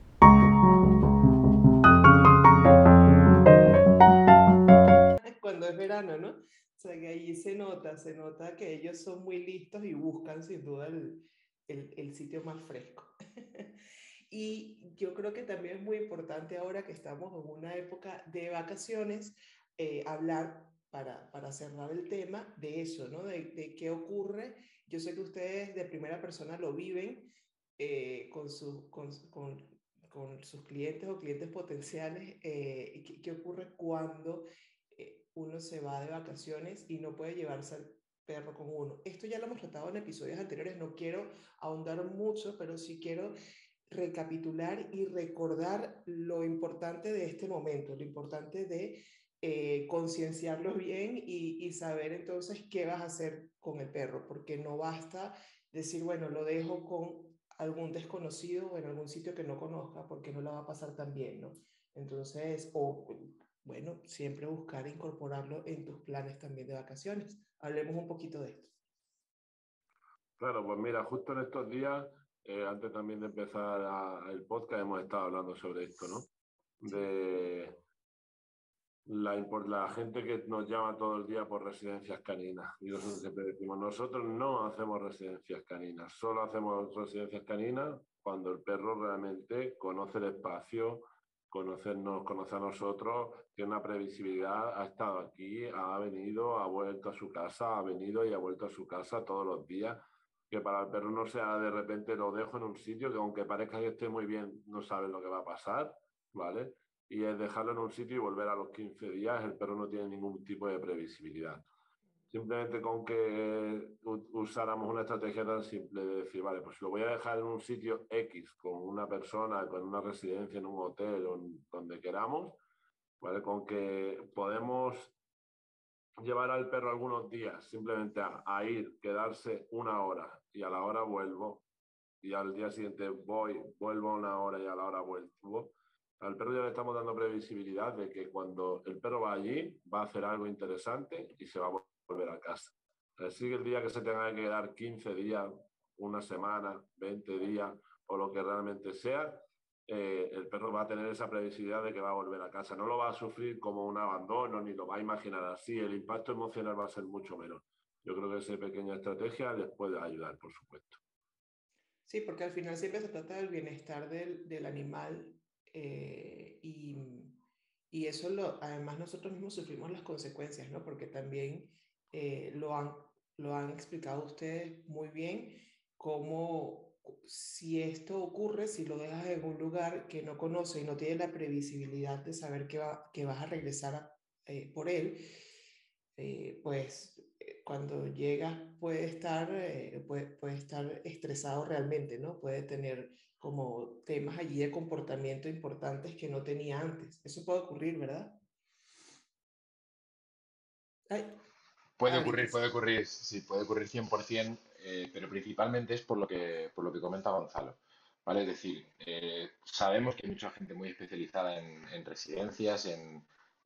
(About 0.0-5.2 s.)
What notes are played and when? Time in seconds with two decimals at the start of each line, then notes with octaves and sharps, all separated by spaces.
0.22 C#2 A#5 C#6
0.43 C#2
0.63 F#3
0.83 C#2
1.03 C#2
1.23 C3
1.44 C#2
1.64 C3
1.84 F2 D#6 F#6
2.04 C#3 C#6 F6
2.25 C#3 C6 D#6
2.44 F2 A#5 C#6
2.65 F2 C#5 F5
2.85 F2
3.06 C#3
3.26 F#3
3.46 D#3 C5 D#5
3.66 F#2
3.74 C#5
3.86 F#2
4.00 F#5 A#5
4.07 F#3
4.27 F#2 F5 A5
4.47 F#3
4.68 F#2 C#5 F5
4.88 F#2 C#5 F5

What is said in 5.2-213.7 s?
cuando es verano, ¿no? O sea que allí se nota, se nota que ellos son muy listos y buscan sin duda el, el, sitio más fresco. y yo creo que también es muy importante ahora que estamos en una época de vacaciones, eh, hablar para, para, cerrar el tema de eso, ¿no? De, qué ocurre. Yo sé que ustedes de primera persona lo viven eh, con, su, con, con, con, sus clientes o clientes potenciales. Eh, ¿qué, ¿qué, ocurre cuando uno se va de vacaciones y no puede llevarse perro con uno. Esto ya lo hemos tratado en episodios anteriores, no quiero ahondar mucho, pero sí quiero recapitular y recordar lo importante de este momento, lo importante de eh, concienciarlo bien y, y, saber entonces qué vas a hacer con el perro, porque no basta decir, bueno, lo dejo con algún desconocido o en algún sitio que no conozca, porque no la va a pasar tan bien, ¿no? Entonces, o bueno, siempre buscar incorporarlo en tus planes también de vacaciones. Hablemos un poquito de esto. Claro, pues mira, justo en estos días, eh, antes también de empezar el podcast, hemos estado hablando sobre esto, ¿no? De la, la gente que nos llama todo el día por residencias caninas. Y nosotros siempre decimos, nosotros no hacemos residencias caninas, solo hacemos residencias caninas cuando el perro realmente conoce el espacio, conocernos, conoce a nosotros, tiene una previsibilidad, ha estado aquí, ha venido, ha vuelto a su casa, ha venido y ha vuelto a su casa todos los días. Que para el perro no sea de repente lo dejo en un sitio que aunque parezca que esté muy bien, no sabe lo que va a pasar, ¿vale? Y es dejarlo en un sitio y volver a los 15 días, el perro no tiene ningún tipo de previsibilidad simplemente con que usáramos una estrategia tan simple de decir, vale, pues lo voy a dejar en un sitio X con una persona, con una residencia, en un hotel o donde queramos, ¿vale? Con que podemos llevar al perro algunos días simplemente a, ir, quedarse una hora y a la hora vuelvo y al día siguiente voy, vuelvo una hora y a la hora vuelvo. Al perro ya le estamos dando previsibilidad de que cuando el perro va allí va a hacer algo interesante y se va a volver a casa. Así que el día que se tenga que quedar 15 días, una semana, 20 días o lo que realmente sea, eh, el perro va a tener esa previsibilidad de que va a volver a casa. No lo va a sufrir como un abandono ni lo va a imaginar así. El impacto emocional va a ser mucho menos. Yo creo que esa pequeña estrategia les puede ayudar, por supuesto. Sí, porque al final siempre se trata del bienestar del, del animal eh, y, y, eso lo, además nosotros mismos sufrimos las consecuencias, ¿no? Porque también eh, lo, han, lo han explicado ustedes muy bien, cómo si esto ocurre, si lo dejas en un lugar que no conoce y no tiene la previsibilidad de saber que, va, que vas a regresar eh, por él, eh, pues cuando llegas puede estar, puede, puede, estar estresado realmente, ¿no? Puede tener como temas allí de comportamiento importantes que no tenía antes. Eso puede ocurrir, ¿verdad? Ay. Puede ocurrir, puede ocurrir, sí, puede ocurrir 100%, eh, pero principalmente es por lo que, por lo que comenta Gonzalo. ¿vale? Es decir, eh, sabemos que hay mucha gente muy especializada en, residencias, en,